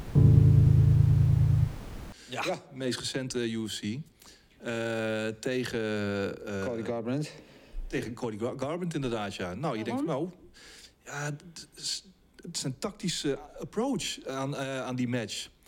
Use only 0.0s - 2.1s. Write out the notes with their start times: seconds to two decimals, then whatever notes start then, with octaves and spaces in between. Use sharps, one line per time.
0.15 C2 F#2 A#2 D3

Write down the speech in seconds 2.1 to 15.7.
Ja. Ja. Meest recente UFC. Eh, tegen... eh, Cody Garbrandt. Tegen Cody Gar- Garbrandt inderdaad, ja. Nou, je denkt, nou... Ja, het is, een tactische approach aan, eh, aan die match.